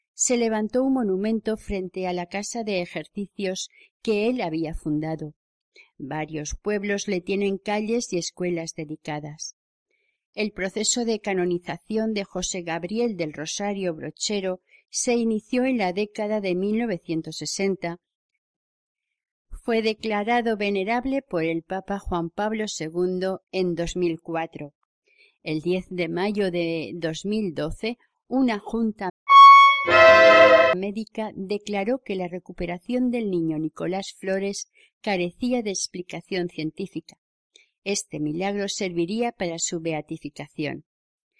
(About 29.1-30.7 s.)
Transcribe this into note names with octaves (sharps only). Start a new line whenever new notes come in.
C#6
G#2 F4 C5 E5